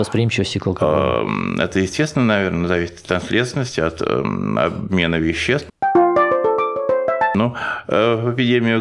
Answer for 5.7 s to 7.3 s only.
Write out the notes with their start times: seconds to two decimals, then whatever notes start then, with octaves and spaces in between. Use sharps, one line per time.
5.82 G5
5.95 F4
6.16 D5
6.31 C5
6.44 A4
6.58 D6
6.76 C#5
6.89 C5
7.08 E5
7.21 A5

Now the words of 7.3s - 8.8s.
Но э, в эпидемию